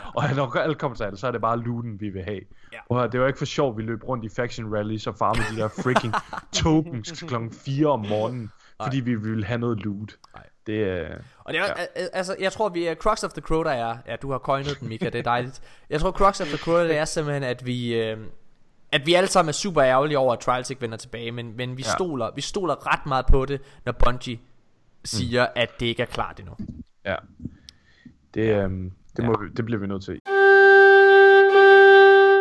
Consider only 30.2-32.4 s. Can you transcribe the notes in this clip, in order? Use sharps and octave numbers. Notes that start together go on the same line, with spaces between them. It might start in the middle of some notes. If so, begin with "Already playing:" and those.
G4
G4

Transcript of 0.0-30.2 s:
Og når alt kommer til alt, så er det bare looten, vi vil have. Ja. Og det var ikke for sjovt, vi løb rundt i faction rallies og farmede de der freaking tokens klokken 4 om morgenen, fordi vi ville have noget loot. Nej. Det er... Og det er, ja. altså, jeg tror, vi er Crux of the Crow, der er... Ja, du har coined den, Mika, det er dejligt. Jeg tror, Crux of the Crow, det er simpelthen, at vi... Øh, at vi alle sammen er super ærgerlige over, at Trials ikke vender tilbage, men, men vi, Ja. stoler, vi stoler ret meget på det, når Bungie siger, mm. at det ikke er klart endnu. Ja. Det, øhm, det, må vi, det bliver vi nødt til.